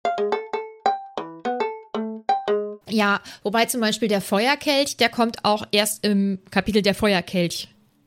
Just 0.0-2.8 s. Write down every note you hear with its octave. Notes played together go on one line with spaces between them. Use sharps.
F5
G#3
A4
A4
G5
E3
B3
A4
A3
G5
G#3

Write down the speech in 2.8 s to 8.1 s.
Ja, wobei zum Beispiel der Feuerkelch, der kommt auch erst im Kapitel der Feuerkelch